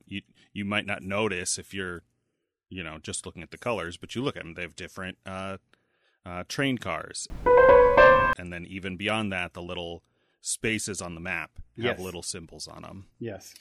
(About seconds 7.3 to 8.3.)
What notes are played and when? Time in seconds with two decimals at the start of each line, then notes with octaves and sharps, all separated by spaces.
7.46 B4
7.57 C5
7.69 B4 C#5
7.97 C5 D5